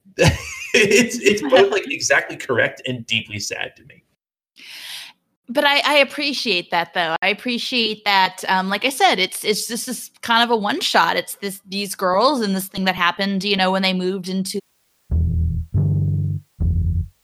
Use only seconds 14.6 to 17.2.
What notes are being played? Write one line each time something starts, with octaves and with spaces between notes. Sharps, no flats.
D#1 E2
G2 D3 E3
F#1 E2